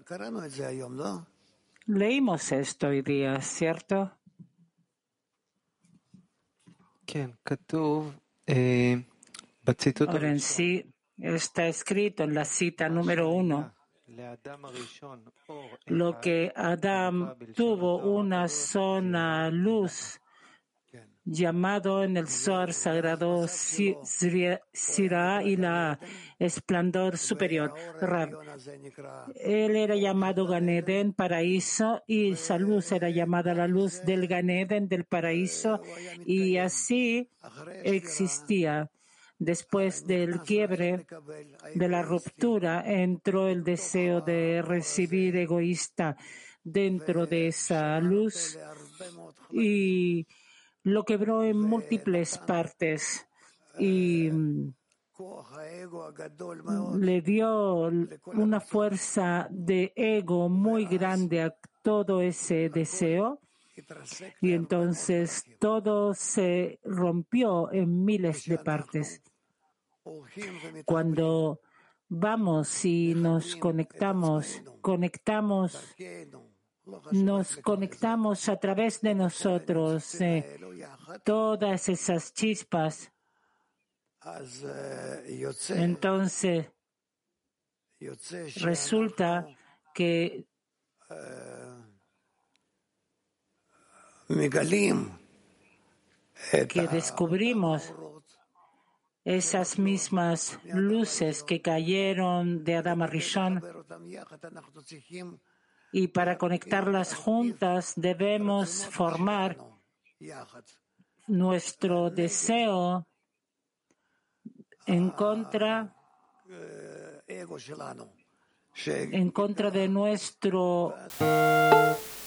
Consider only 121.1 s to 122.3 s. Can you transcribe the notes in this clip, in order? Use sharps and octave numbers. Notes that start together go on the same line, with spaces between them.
D#3 F5
A4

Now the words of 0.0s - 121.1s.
Leímos esto hoy día, ¿cierto? Ahora en sí está escrito en la cita número uno. Lo que Adam tuvo una zona luz llamado en el Zohar sagrado Sirah y la esplendor superior. Él era llamado Ganeden, paraíso, y esa luz era llamada la luz del Ganeden, del paraíso, y así existía. Después del quiebre, de la ruptura, entró el deseo de recibir egoísta dentro de esa luz y lo quebró en múltiples partes y le dio una fuerza de ego muy grande a todo ese deseo y entonces todo se rompió en miles de partes. Cuando vamos y nos conectamos, conectamos, nos conectamos a través de nosotros eh, todas esas chispas. Entonces, resulta que que descubrimos esas mismas luces que cayeron de Adama Rishon y para conectarlas juntas debemos formar nuestro deseo en contra en contra de nuestro